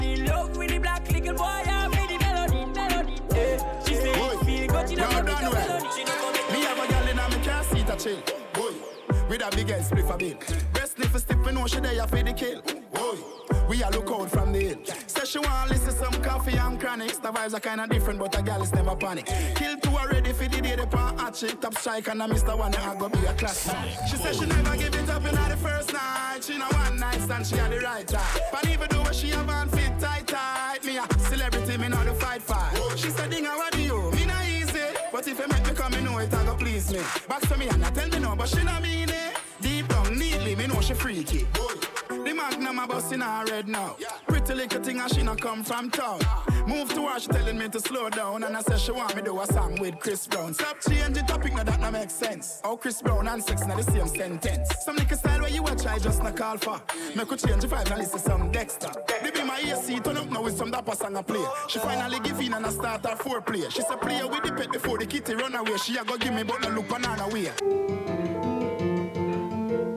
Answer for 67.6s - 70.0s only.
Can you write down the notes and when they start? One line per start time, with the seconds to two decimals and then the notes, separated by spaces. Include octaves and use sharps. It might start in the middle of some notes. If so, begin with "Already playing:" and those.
Already playing: G4 G#4
67.71 E4
67.88 G#3
68.06 F3 E4
68.25 F3
68.34 A4
68.43 B3
68.57 A4
68.61 G#3 A#4
68.79 F3
68.97 G#3
69.15 F3 A4
69.33 A3
69.51 A3
69.69 F3 A#4